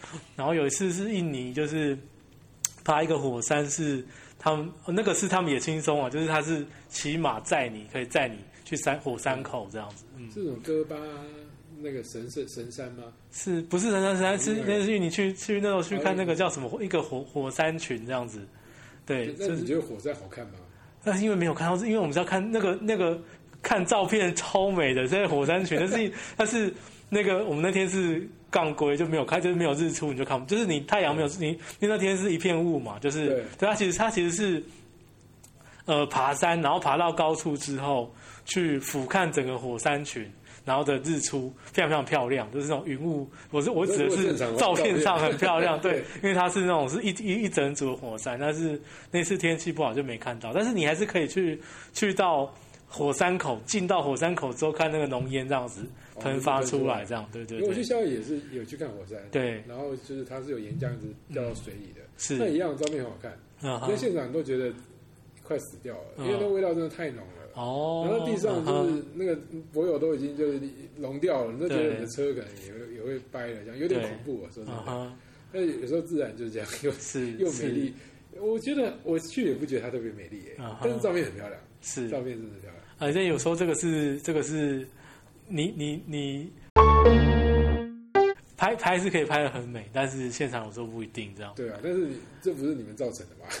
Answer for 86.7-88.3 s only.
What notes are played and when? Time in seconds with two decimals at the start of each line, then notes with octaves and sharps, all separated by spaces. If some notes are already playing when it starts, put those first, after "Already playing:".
86.76 D2 A4 C#6
87.05 A#3
88.15 G4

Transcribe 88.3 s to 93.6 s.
拍拍是可以拍的很美，但是现场有时候不一定这样。对啊，但是这不是你们造成的嘛？